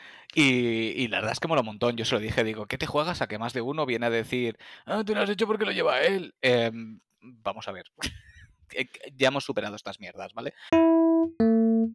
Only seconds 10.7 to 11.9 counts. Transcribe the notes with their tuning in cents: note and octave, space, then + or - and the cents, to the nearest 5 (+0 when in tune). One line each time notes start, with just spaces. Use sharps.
E4 -10
A3 +40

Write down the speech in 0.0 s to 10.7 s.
Y, y la verdad es que mola un montón. Yo se lo dije, digo, ¿qué te juegas a que más de uno viene a decir, ah, tú lo has hecho porque lo lleva él? Em, vamos a ver. Eh, ya hemos superado estas mierdas, ¿vale?